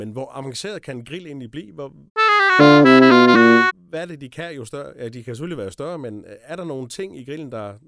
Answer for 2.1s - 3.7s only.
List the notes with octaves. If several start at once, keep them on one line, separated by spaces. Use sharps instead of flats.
A4
G#4
G4
F#4
D3 F4
C3 E4
E4
B2 F4
F4
A#2 F#4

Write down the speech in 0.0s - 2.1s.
Men hvor avanceret kan en grill egentlig blive? Hvor,